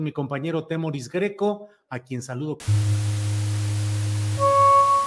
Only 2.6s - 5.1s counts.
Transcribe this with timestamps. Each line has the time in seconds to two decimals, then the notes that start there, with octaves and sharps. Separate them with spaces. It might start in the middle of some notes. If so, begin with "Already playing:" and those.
2.67 G#2
4.40 C#5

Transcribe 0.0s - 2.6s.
mi compañero Temoris Greco, a quien saludo